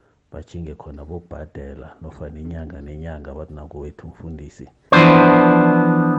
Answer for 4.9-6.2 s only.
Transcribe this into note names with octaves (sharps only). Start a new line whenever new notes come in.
E3 F3 B3 D4 C5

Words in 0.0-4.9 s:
bajinge khona bokubhadela nofana inyanga nenyanga bathi nakowethu umfundisi